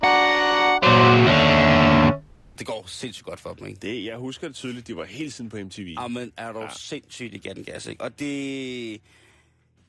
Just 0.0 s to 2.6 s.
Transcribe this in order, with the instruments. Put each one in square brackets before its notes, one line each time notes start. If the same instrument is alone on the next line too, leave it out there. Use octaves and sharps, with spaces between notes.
[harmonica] D4 F#4 A#5 [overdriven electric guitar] F#5
[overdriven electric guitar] A#2 F#3 [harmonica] C5 D5 F#5
[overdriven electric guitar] D#2 D3 [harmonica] C#4 E5